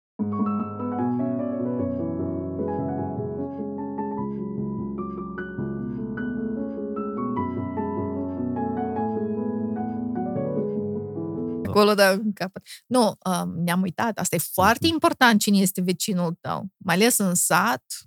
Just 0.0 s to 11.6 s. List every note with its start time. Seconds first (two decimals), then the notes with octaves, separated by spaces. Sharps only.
0.19 G#2
0.32 C#6
0.39 G#2
0.46 E6
0.59 G#2 E6
0.79 B3 E6
0.92 F#5
0.98 B2 G#5
1.19 C#4 E5
1.39 B2 D5
1.52 C#5
1.59 B2
1.65 B4
1.79 F#2 C#5
1.99 E3
2.19 F#2
2.39 E3
2.58 G#3 B4
2.68 G#5
2.78 C#3 E5
2.88 F#5
2.98 F#2 G#5
3.18 C#3
3.38 C#4
3.58 G#3
3.78 C#4 A5
3.97 G#3 A5
4.11 A5
4.17 C#2 B5
4.38 F#3
4.57 C#2
4.78 C#2
4.97 F#3 D6
5.17 F#3 D6
5.37 F#3 F#6
5.58 C#2
5.77 B2
5.97 A3
6.17 E2 F#6
6.37 A3
6.57 C#4
6.77 G#3
6.96 G#3 E6
7.16 B2 C#6
7.36 F#2 B5
7.56 F#2
7.77 G#3 A5
7.97 F#2
8.16 C#4
8.37 B2
8.56 A3 G#5
8.77 A3 F#5
8.96 A2 G#5
9.16 G#3
9.36 B3
9.56 A2
9.76 E2 F#5
9.96 E2
10.15 F#3 F#5
10.26 D5
10.35 D3 C#5
10.45 B4
10.56 G#3
10.76 G#2
10.95 G#2
11.16 E3
11.35 E2 A4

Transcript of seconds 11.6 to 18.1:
Pe acolo, da, în capăt. Nu, um, ne-am uitat. Asta e foarte mm-hmm. important cine este vecinul tău. Mai ales în sat,